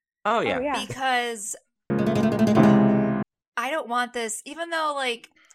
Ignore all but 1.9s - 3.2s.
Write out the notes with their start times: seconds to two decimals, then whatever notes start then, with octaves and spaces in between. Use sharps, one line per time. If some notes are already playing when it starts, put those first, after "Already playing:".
Already playing: C#2 C#3 F3 A#3
1.99 G#3
2.06 A3
2.15 G#3
2.23 A3
2.32 G#3
2.39 A3
2.47 G#3
2.55 C#2 C3 E3 A3
2.63 G#3